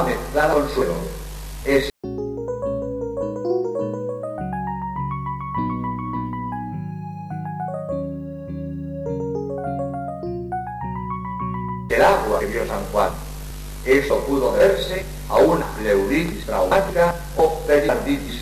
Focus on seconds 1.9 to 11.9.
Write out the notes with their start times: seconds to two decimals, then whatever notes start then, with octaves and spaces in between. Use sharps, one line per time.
2.03 B1 A#2 G#3 C#4 F#4
2.18 G#4
2.37 A#4
2.48 B4
2.62 B1 A#2 G#3 C#4 C#5
2.82 B4
3.01 A#4
3.17 C#5
3.21 A#2 G#3 D#4 B4
3.36 B4
3.45 F4
3.50 F#4
3.64 A#4
3.75 C#5
3.79 A#2 G#3 D#4 B4
3.94 B4
4.09 C#5
4.23 D#5
4.38 C#2 C#3 F#3 F#5
4.53 G#5
4.67 A#5
4.82 A#5
4.96 C#2 C#3 F#3 B5
5.11 C#6
5.26 B5
5.41 C#6
5.54 A#1 A#2 F#3 B3 D#4 B5
5.70 C#6
5.84 B5
5.99 C#6
6.13 A#1 A#2 F#3 B3 D#4 B5
6.33 B5
6.52 G#5
6.72 G#2 D#3 F#3
7.30 G#2 D#3 F#3 F#5
7.45 G#5
7.60 F#5
7.68 C#5
7.74 D#5
7.88 D#2 D#3 F#3 C#4 C#5
8.47 D#2 D#3 F#3 C#4
9.06 D#2 C#3 F#3 C#4 A#4
9.20 A#4
9.35 G#4
9.50 C#5
9.58 F#5
9.64 D#2 C#3 F#3 C#4 F5
9.79 C#5
9.94 F5
10.08 D#5
10.23 C#2 B2 F#3 F4
10.52 F#5
10.67 G#5
10.81 C#2 B2 F#3 A#5
10.95 B5
11.10 C#6
11.25 B5
11.40 C#2 B2 F#3 C#6
11.54 B5
11.69 B5